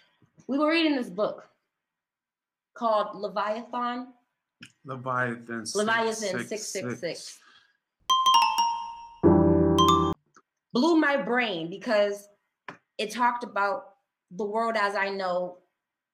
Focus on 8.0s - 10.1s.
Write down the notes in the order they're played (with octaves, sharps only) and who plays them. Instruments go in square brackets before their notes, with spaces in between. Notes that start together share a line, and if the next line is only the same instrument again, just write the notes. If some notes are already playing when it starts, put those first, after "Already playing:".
[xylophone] C6
C6
A#5
A5
A#5
[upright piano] F2 E3 G3 D4 G4
[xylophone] C6
D6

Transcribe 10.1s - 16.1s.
Blew my brain because it talked about the world as I know